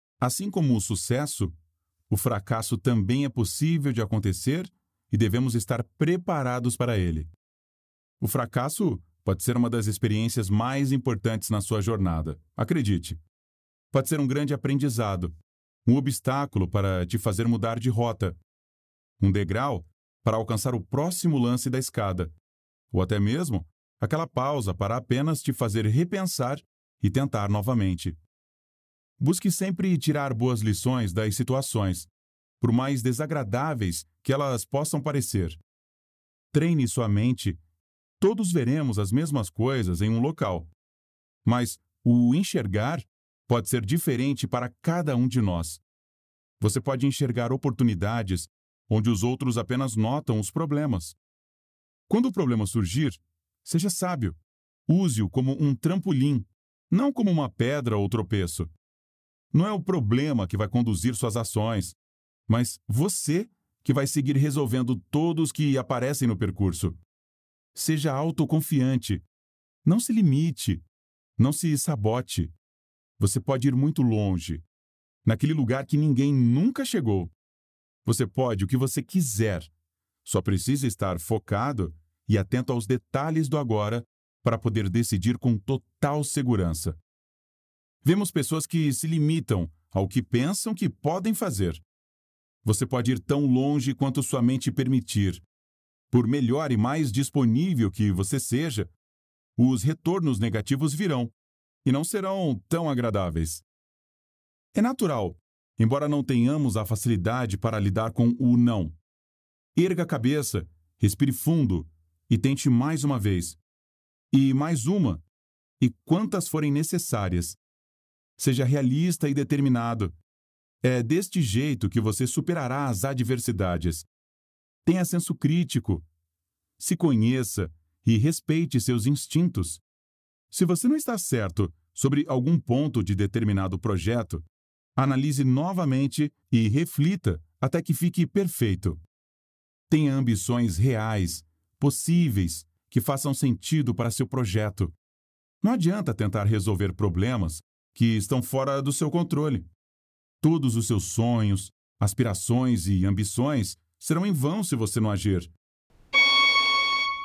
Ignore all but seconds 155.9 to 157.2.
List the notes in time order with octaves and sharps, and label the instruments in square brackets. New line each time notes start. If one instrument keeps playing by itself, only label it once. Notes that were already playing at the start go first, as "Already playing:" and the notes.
[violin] C#6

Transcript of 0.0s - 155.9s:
assim como o sucesso, o fracasso também é possível de acontecer e devemos estar preparados para ele. O fracasso pode ser uma das experiências mais importantes na sua jornada, acredite. Pode ser um grande aprendizado, um obstáculo para te fazer mudar de rota, um degrau para alcançar o próximo lance da escada, ou até mesmo aquela pausa para apenas te fazer repensar e tentar novamente. Busque sempre tirar boas lições das situações, por mais desagradáveis que elas possam parecer. Treine sua mente. Todos veremos as mesmas coisas em um local, mas o enxergar pode ser diferente para cada um de nós. Você pode enxergar oportunidades onde os outros apenas notam os problemas. Quando o problema surgir, seja sábio. Use-o como um trampolim, não como uma pedra ou tropeço. Não é o problema que vai conduzir suas ações, mas você que vai seguir resolvendo todos que aparecem no percurso. Seja autoconfiante. Não se limite. Não se sabote. Você pode ir muito longe, naquele lugar que ninguém nunca chegou. Você pode o que você quiser. Só precisa estar focado e atento aos detalhes do agora para poder decidir com total segurança. Vemos pessoas que se limitam ao que pensam que podem fazer. Você pode ir tão longe quanto sua mente permitir. Por melhor e mais disponível que você seja, os retornos negativos virão e não serão tão agradáveis. É natural, embora não tenhamos a facilidade para lidar com o não. Erga a cabeça, respire fundo e tente mais uma vez. E mais uma, e quantas forem necessárias. Seja realista e determinado. É deste jeito que você superará as adversidades. Tenha senso crítico. Se conheça e respeite seus instintos. Se você não está certo sobre algum ponto de determinado projeto, analise novamente e reflita até que fique perfeito. Tenha ambições reais, possíveis, que façam sentido para seu projeto. Não adianta tentar resolver problemas que estão fora do seu controle. Todos os seus sonhos, aspirações e ambições serão em vão se você não agir.